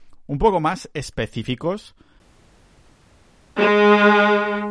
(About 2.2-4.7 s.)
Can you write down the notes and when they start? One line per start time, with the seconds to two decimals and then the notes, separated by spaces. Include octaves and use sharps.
3.58 G#3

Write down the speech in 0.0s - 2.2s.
un poco más específicos,